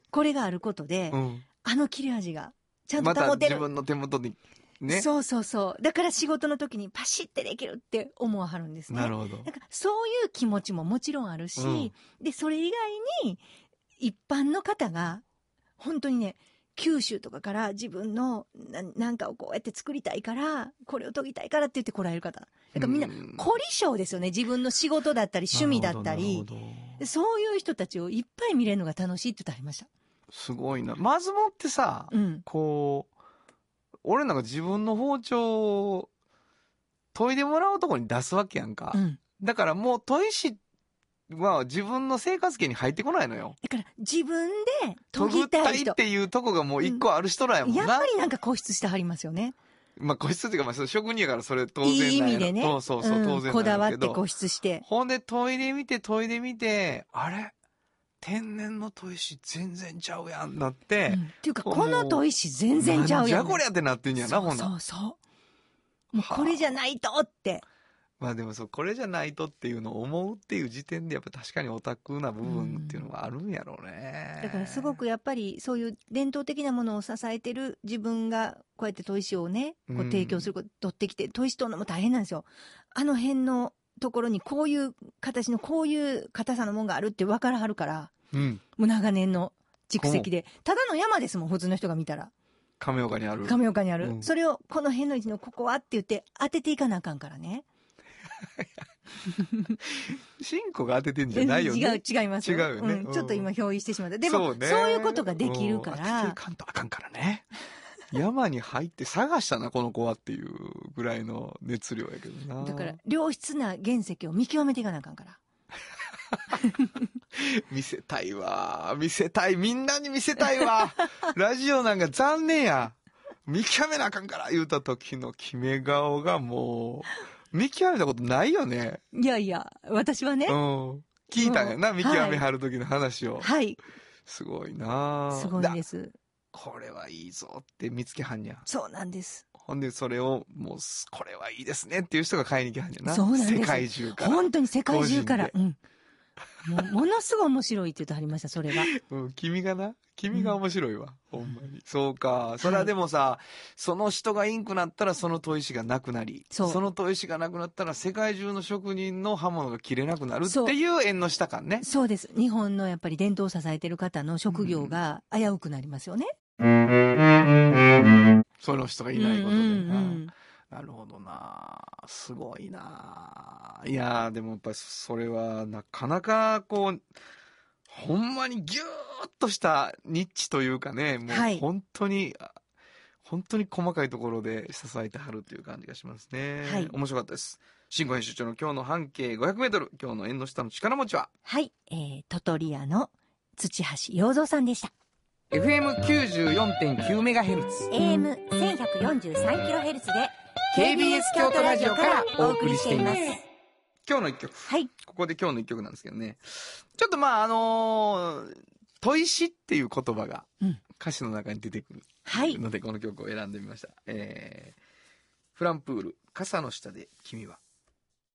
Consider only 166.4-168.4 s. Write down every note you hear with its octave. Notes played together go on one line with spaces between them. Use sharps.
A#2
B2
D#3
D3
C3
A2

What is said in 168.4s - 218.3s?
その人がいないことでうんうんうな。んなるほどな。すごいな。いやーでもやっぱりそれはなかなかこう、ほんまにギューッとしたニッチというかね、もはいう本当に、あ本当に細かいところで支えてはるという感じがしますね。はい面白かったです。新語編集長の今日の半径500メートル、今日の縁の下の力持ちは、はい。えー、トトリアの土橋洋三さんでした。FM94.9 メガヘルツ。AM1143kHz で KBS 京都ラジオからお送りしています。今日の一曲。はい。ここで今日の一曲なんですけどね。ちょっとまあ、あのー、砥石っていう言葉がうん歌詞の中に出てくるはい。ので、この曲を選んでみました。えー、フランプール、傘の下で君は。